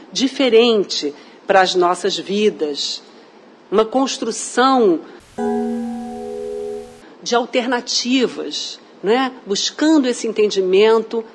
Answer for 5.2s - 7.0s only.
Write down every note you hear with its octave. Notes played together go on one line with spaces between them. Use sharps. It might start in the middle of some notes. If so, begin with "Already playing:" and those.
A#3 G#4 B4 F#5 G5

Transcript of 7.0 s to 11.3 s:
de alternativas, é, buscando esse entendimento